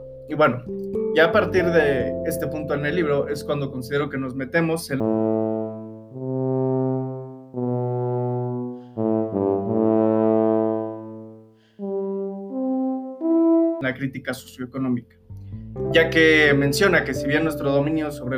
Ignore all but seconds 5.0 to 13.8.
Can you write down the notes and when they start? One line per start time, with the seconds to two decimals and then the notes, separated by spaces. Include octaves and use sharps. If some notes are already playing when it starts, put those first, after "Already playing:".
Already playing: A2
6.13 C3
7.55 B2
8.97 A2
9.33 G2
9.68 A2
11.80 G3
12.51 C4
13.22 E4